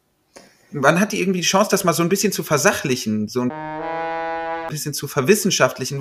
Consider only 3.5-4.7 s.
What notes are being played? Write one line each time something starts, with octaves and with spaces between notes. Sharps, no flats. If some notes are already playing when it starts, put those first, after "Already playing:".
Already playing: D#3
E3